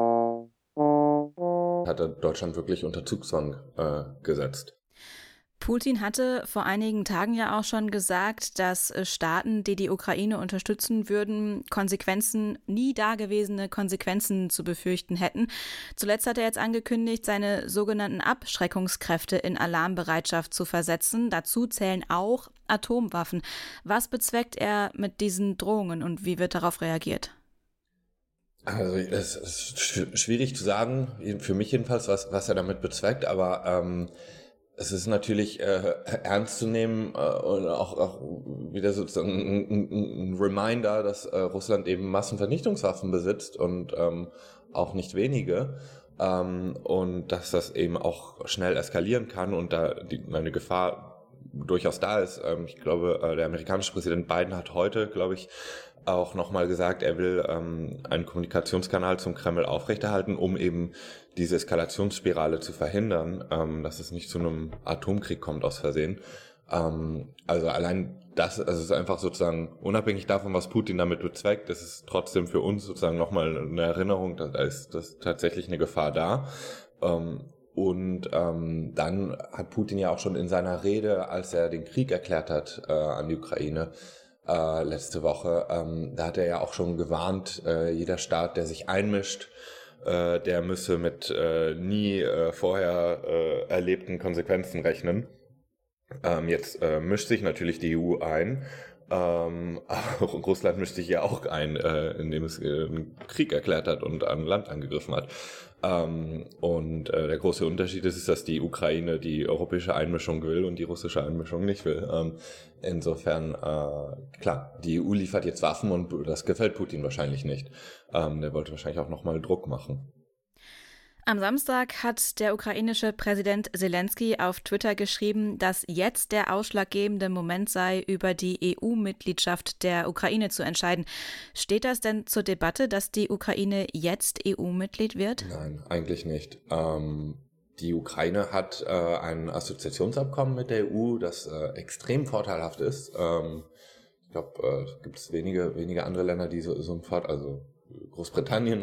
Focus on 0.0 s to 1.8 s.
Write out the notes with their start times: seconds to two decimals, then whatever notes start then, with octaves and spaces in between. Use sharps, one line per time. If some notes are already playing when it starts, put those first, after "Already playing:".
Already playing: A#2
0.78 D3
1.40 F3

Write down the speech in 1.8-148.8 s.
hatte Deutschland wirklich unter Zugzwang äh, gesetzt. Putin hatte vor einigen Tagen ja auch schon gesagt, dass äh, Staaten, die die Ukraine unterstützen würden, Konsequenzen, nie dagewesene Konsequenzen zu befürchten hätten. Zuletzt hat er jetzt angekündigt, seine sogenannten Abschreckungskräfte in Alarmbereitschaft zu versetzen. Dazu zählen auch Atomwaffen. Was bezweckt er mit diesen Drohungen und wie wird darauf reagiert? Also es ist schwierig zu sagen, für mich jedenfalls, was, was er damit bezweckt, aber ähm, es ist natürlich äh, ernst zu nehmen äh, und auch, auch wieder sozusagen ein, ein Reminder, dass äh, Russland eben Massenvernichtungswaffen besitzt und ähm, auch nicht wenige ähm, und dass das eben auch schnell eskalieren kann und da die, eine Gefahr durchaus da ist. Ähm, ich glaube, äh, der amerikanische Präsident Biden hat heute, glaube ich, auch nochmal gesagt, er will ähm, einen Kommunikationskanal zum Kreml aufrechterhalten, um eben diese Eskalationsspirale zu verhindern, ähm, dass es nicht zu einem Atomkrieg kommt aus Versehen. Ähm, also allein das, also es ist einfach sozusagen unabhängig davon, was Putin damit bezweckt, ist es trotzdem für uns sozusagen nochmal eine Erinnerung, da ist, dass tatsächlich eine Gefahr da. Ähm, und ähm, dann hat Putin ja auch schon in seiner Rede, als er den Krieg erklärt hat äh, an die Ukraine, äh, letzte Woche. Ähm, da hat er ja auch schon gewarnt, äh, jeder Staat, der sich einmischt, äh, der müsse mit äh, nie äh, vorher äh, erlebten Konsequenzen rechnen. Ähm, jetzt äh, mischt sich natürlich die EU ein ähm, Russland mischt ja auch ein, äh, indem es äh, einen Krieg erklärt hat und ein Land angegriffen hat. Ähm, und äh, der große Unterschied ist, dass die Ukraine die europäische Einmischung will und die russische Einmischung nicht will. Ähm, insofern, äh, klar, die EU liefert jetzt Waffen und das gefällt Putin wahrscheinlich nicht. Ähm, der wollte wahrscheinlich auch nochmal Druck machen. Am Samstag hat der ukrainische Präsident Zelensky auf Twitter geschrieben, dass jetzt der ausschlaggebende Moment sei, über die EU-Mitgliedschaft der Ukraine zu entscheiden. Steht das denn zur Debatte, dass die Ukraine jetzt EU-Mitglied wird? Nein, eigentlich nicht. Ähm, die Ukraine hat äh, ein Assoziationsabkommen mit der EU, das äh, extrem vorteilhaft ist. Ähm, ich glaube, äh, gibt es wenige, wenige andere Länder, die so, so ein Vorteil, also Großbritannien,